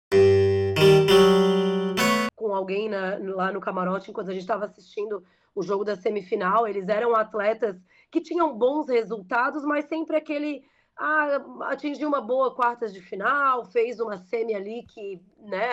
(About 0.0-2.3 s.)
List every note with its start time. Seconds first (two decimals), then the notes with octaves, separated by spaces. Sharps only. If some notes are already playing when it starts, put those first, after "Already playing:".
0.12 G2
0.77 D#3 G3
1.08 F#3 G3
1.97 A3 B3 C#5